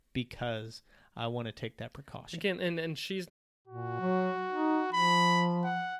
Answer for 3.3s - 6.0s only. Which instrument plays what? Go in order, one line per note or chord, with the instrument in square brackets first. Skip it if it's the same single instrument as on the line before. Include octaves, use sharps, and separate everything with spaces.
[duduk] A#2 [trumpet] F#4
[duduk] F#3
D#4
[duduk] F3 [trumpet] B5
[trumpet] F#5